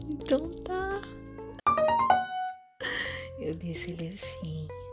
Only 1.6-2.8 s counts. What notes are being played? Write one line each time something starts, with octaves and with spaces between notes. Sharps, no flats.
D6
D#5
A#5
C6
F#5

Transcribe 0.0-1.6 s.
Então tá.